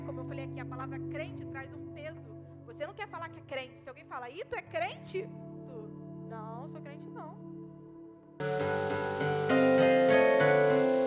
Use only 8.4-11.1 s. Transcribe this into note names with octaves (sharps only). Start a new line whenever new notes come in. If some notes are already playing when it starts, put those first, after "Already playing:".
Already playing: D3 F#3
G2
G2
D3
C4 D#5 F5
F3 D#5 F5
A3 C#5 D#5
D3 B4 C#5
C4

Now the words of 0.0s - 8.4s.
Como eu falei aqui, a palavra crente traz um peso. Você não quer falar que é crente. Se alguém fala, "E tu é crente?" Tu, não, sou crente não.